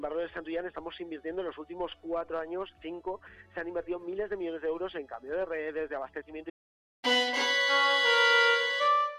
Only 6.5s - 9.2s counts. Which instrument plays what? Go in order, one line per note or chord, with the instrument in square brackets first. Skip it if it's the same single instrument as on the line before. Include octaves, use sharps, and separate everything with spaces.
[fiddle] B3 B4
B4 C#5
[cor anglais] C#4
A#4
D5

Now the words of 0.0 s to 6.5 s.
Barrio de Santullán estamos invirtiendo en los últimos cuatro años, cinco, se han invertido miles de millones de euros en cambio de redes, de abastecimiento